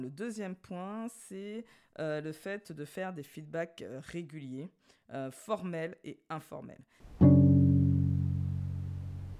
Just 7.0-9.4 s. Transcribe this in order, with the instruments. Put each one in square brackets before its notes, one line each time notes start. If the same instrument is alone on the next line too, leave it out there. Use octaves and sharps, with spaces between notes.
[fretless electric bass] F#2 C#3 D4